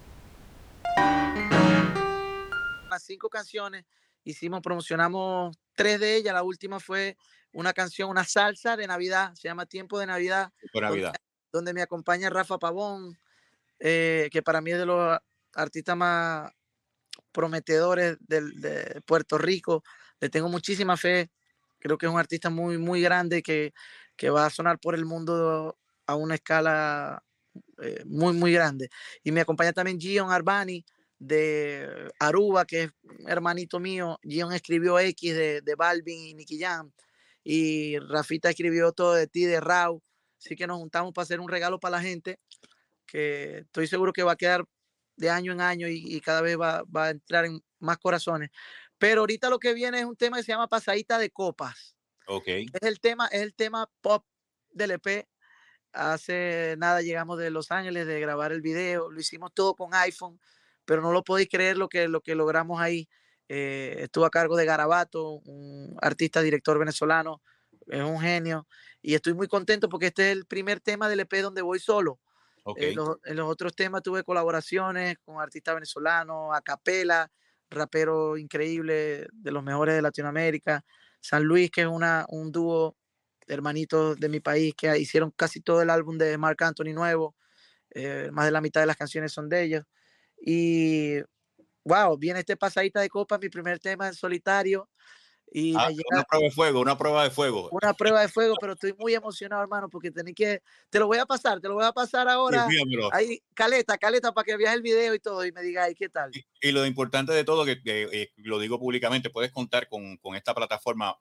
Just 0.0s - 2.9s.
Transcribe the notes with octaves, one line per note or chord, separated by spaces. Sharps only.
F5
D#2 D4 F#4 G5 B5 A#6
G#3 C7
A2 C#3 E3 F#3 C#4 D#4
G4
F6